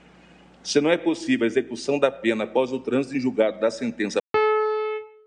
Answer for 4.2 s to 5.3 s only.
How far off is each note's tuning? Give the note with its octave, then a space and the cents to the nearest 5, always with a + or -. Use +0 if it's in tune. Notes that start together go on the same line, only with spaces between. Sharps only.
A4 -40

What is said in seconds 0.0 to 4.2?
Se não é possível a execução da pena após o trânsito em julgado da sentença